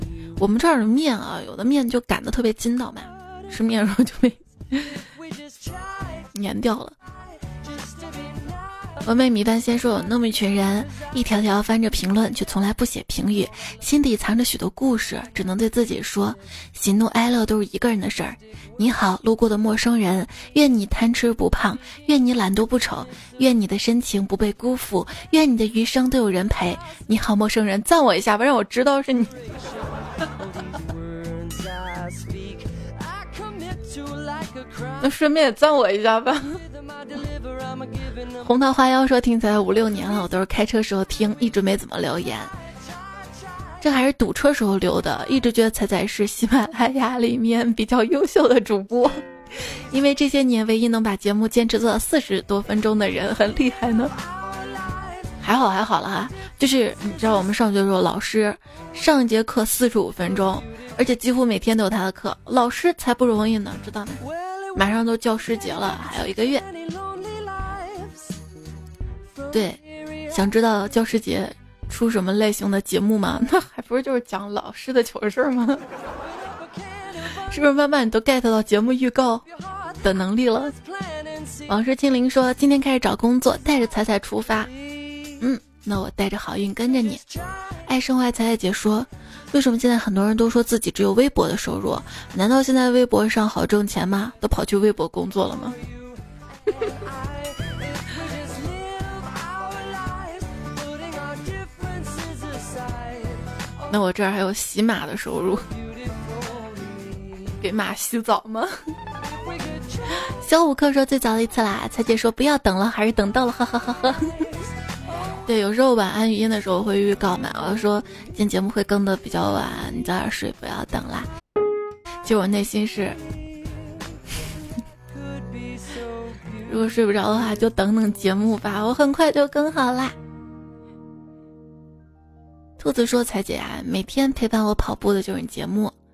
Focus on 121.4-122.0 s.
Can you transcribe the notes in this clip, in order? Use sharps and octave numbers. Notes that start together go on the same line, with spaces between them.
G#4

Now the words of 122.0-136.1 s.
其实我内心是，如果睡不着的话，就等等节目吧，我很快就更好啦。兔子说：“彩姐啊，每天陪伴我跑步的就是你节目，